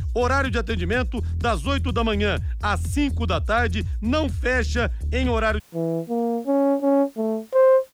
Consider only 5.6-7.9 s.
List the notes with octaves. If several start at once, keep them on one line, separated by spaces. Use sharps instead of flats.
E3
A#3
C#4
C#4
A3
C5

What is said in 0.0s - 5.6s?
Horário de atendimento das 8 da manhã às 5 da tarde, não fecha em horário